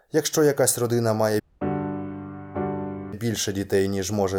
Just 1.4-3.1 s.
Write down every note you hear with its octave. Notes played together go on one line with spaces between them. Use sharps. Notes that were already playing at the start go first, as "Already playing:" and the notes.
G2 D3 G3 D4 F#4
G2 D3 G3 D4 F#4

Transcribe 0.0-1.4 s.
якщо якась родина має